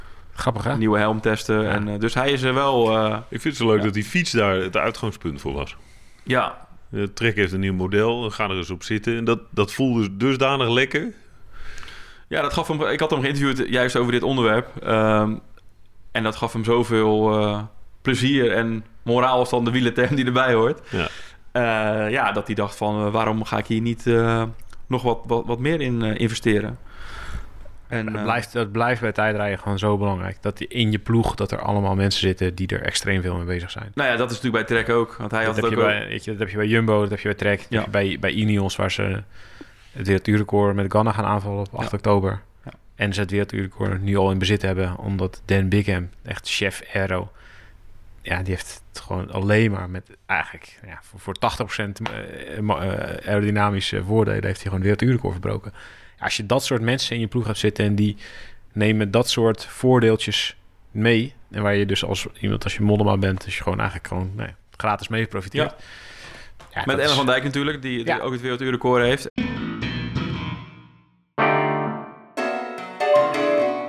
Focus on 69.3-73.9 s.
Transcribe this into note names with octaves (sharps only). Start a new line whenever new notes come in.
D#1 A3 B3
A1
A#1 B2 D#3
F#2 B2 E3 F3
A#1 D#3
D3 A3 D#4 F4 G4 D5
A#3 B3 F#4 A4 C#5 E5
F#3
G4 G#4 D5 F#5 A5
C#3 E3 F3 A#3
E3 B3 D4 G#4 A4 E5
B2 C#4 F#4